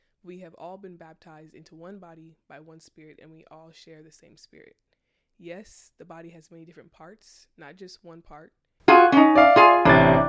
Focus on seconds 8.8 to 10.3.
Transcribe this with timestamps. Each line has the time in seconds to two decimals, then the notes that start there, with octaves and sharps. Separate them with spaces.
8.88 F4 F#4 G#4
9.12 C#4 D#4
9.35 D5 E5 F5
9.56 F4 G#4 G#5
9.85 A1 C3 D4 A6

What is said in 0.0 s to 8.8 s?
We have all been baptized into one body by one spirit, and we all share the same spirit. Yes, the body has many different parts, not just one part.